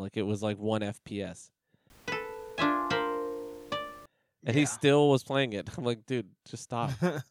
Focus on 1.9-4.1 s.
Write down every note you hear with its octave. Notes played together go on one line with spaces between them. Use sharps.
A4 B4
D4 F4 E5 G#5
A#4 C5 F5 B5
D5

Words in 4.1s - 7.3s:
and he still was playing it. I'm like dude just stop.